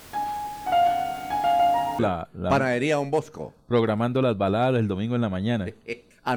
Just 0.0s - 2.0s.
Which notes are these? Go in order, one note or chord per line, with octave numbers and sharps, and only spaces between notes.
G#5
F#5
F5
F#5
G#5
F5
F5
A#5